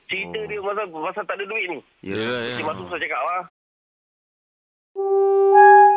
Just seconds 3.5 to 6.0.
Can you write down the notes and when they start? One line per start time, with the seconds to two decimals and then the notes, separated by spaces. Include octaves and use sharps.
4.98 G4
5.53 G#5